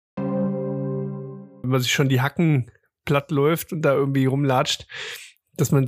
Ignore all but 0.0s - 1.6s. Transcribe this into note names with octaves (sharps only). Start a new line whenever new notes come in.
C#3 G3 C5